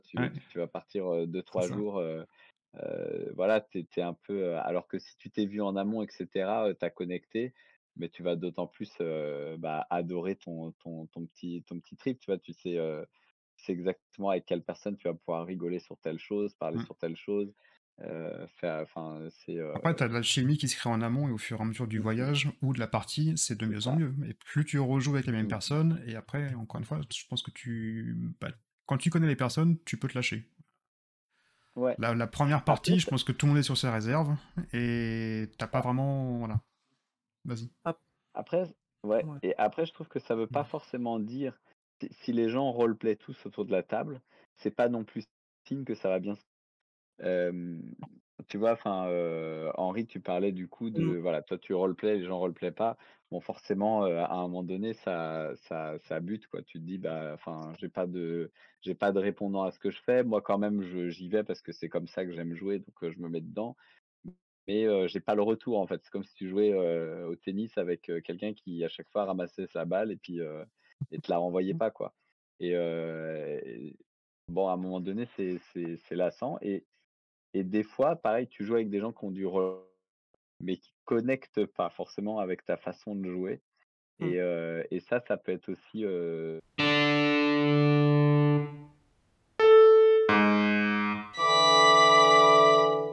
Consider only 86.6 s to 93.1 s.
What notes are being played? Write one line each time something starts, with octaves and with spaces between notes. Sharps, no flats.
D3 D4
A4
G#2
D3 E3 B5 D6 B6